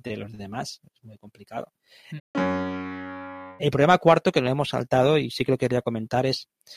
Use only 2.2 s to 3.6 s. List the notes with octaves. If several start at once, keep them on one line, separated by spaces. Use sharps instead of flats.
F#2 C#4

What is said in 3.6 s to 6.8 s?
El problema cuarto que lo hemos saltado y sí que lo quería comentar es